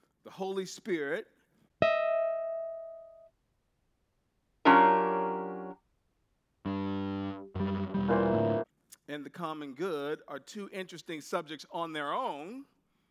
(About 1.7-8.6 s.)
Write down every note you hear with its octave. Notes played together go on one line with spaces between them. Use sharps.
D#5 E5
F#3 C#4 D4 F4 G4 A#4
G2
F#2 G3
E1 G3
A#2 E3 C5
D2 A2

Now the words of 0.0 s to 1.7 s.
The Holy Spirit